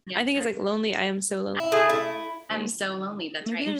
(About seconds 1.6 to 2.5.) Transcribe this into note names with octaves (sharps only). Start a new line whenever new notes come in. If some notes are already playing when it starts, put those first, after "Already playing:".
Already playing: E4
A3 G#4
E4